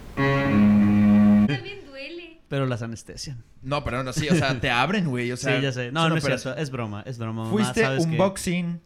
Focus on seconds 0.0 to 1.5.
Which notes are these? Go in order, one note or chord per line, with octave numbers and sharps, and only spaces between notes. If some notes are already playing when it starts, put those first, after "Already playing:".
C#3
G#2
G#2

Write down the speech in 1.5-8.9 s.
también duele. Pero las anestesian. No, pero no, sí, o sea, te abren, güey. O sea, sí, ya sé. es No, no es cierto. Es broma, es broma. mamá, Fuiste sabes un que- boxing.